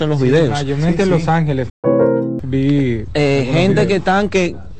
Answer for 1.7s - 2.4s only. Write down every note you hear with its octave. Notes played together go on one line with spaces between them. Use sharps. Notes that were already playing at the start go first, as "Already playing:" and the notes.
C3 E3 A3 C4 B4 C#5
A#4 C5